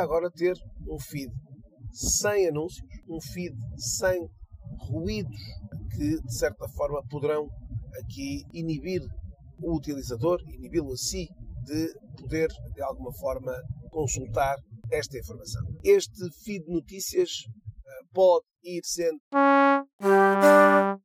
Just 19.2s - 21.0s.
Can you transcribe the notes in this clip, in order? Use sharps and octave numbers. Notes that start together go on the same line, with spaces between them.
C#4
G3 G4
D4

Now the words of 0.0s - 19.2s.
agora ter um feed sem anúncios, um feed sem ruídos que, de certa forma, poderão aqui inibir o utilizador, inibi-lo a si, de poder, de alguma forma, consultar esta informação. Este feed de notícias eh, pode ir sendo